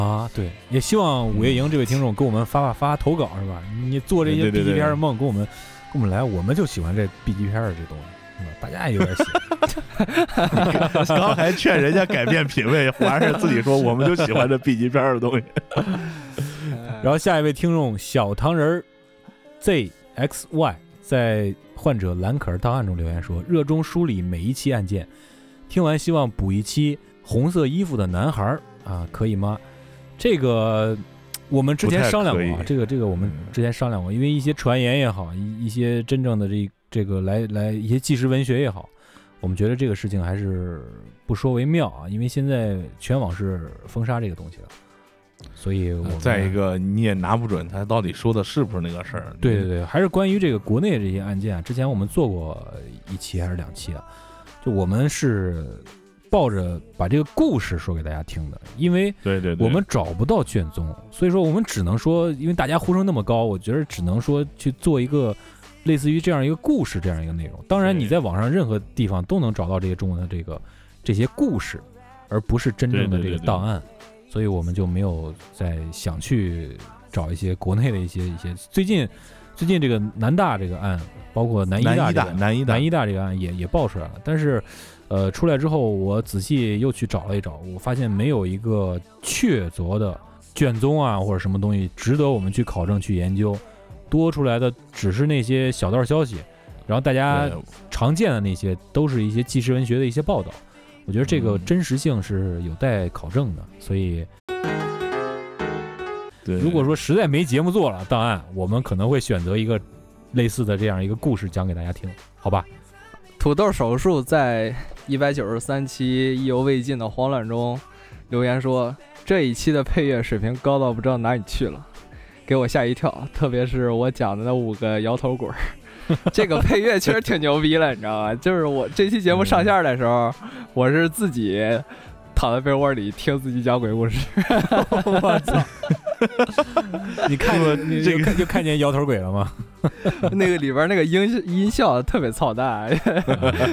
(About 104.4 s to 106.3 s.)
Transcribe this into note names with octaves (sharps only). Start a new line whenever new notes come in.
F#4
D#3 G#3
G#4
F#4
C3 G#4
D#3 G#3 F#4 A4
F#4
G#4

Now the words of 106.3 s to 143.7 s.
如果说实在没节目做了，档案我们可能会选择一个类似的这样一个故事讲给大家听，好吧？土豆手术在一百九十三期意犹未尽的慌乱中留言说，这一期的配乐水平高到不知道哪里去了，给我吓一跳，特别是我讲的那五个摇头鬼儿。这个配乐确实挺牛逼了，你知道吗？就是我这期节目上线的时候，我是自己躺在被窝里听自己讲鬼故事。我操！你看我你这个就看就看见摇头鬼了吗？那个里边那个音音效特别操蛋，